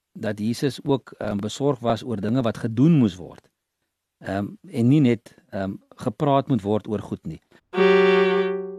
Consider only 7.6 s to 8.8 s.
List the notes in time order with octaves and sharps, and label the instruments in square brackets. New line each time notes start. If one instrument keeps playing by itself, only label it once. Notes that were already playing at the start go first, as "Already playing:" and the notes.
[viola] F#3 G4